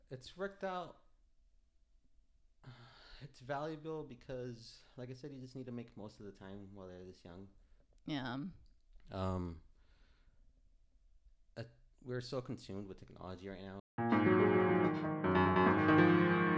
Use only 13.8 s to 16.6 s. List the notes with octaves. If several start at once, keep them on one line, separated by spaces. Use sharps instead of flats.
A#2
G#2
F#3
G#3
F#3
F3
D#3
D#3
F#2
F#2
F#2
F#2
G#2
D#3
D#3
F3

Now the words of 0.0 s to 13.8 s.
It's worked out. It's valuable because, like I said, you just need to make most of the time while they're this young. Yeah. Um, uh, we're so consumed with technology right now.